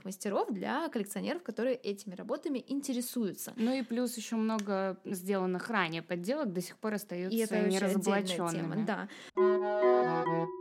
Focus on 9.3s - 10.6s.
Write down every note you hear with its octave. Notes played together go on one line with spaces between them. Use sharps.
G#3 F#4
G#3
B3 F#4
E3
E3 F4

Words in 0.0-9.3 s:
мастеров для коллекционеров, которые этими работами интересуются. Ну и плюс еще много сделанных ранее подделок до сих пор остаются и это неразоблаченными. Тема, да.